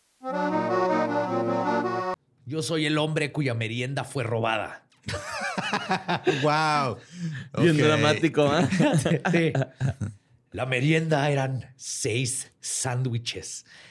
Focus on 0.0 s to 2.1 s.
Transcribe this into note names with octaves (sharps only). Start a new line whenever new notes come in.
C4
F#3 D4
A#2 D#4
F#3 F#4
A#2 D#4
F#3 D4
A#2 C4
F#3 C4
A#2 D4
F#3 F#4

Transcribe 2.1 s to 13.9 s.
yo soy el hombre cuya merienda fue robada. wow. Bien dramático, ¿eh? Sí. La merienda eran seis sándwiches